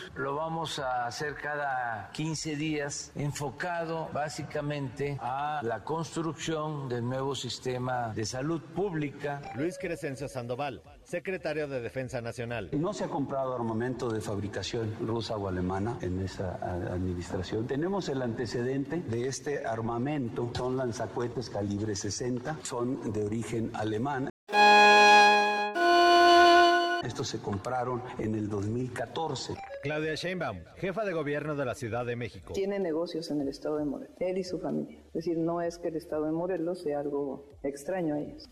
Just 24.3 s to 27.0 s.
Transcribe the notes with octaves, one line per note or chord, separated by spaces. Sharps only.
G#3 G#5
F4 F#6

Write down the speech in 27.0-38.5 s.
Estos se compraron en el 2014. Claudia Sheinbaum, jefa de gobierno de la Ciudad de México. Tiene negocios en el estado de Morelos, él y su familia. Es decir, no es que el estado de Morelos sea algo extraño a ellos.